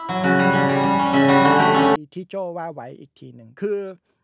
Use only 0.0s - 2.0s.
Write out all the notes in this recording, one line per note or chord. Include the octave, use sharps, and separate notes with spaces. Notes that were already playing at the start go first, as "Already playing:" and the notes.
Already playing: E4
F#3
C#3 F#4
G3
C#3
G3
G3
C#4
C#3 E5
G3 F#4
D3 F#4
A3 G4
C#4 A4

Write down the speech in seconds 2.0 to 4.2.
ที่โจว่าไว้อีกทีหนึ่งคือ